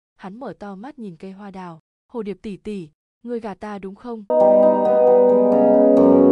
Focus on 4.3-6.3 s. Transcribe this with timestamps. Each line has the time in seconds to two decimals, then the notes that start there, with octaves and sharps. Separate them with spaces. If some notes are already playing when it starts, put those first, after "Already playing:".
Already playing: B3 D#4
4.40 G3
4.63 D#4
4.85 B3
5.07 G3
5.29 G#3
5.52 C#3
5.74 C#3
5.97 F#2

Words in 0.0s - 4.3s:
Hắn mở to mắt nhìn cây hoa đào. Hồ điệp tỷ tỷ ngươi gà ta đúng không?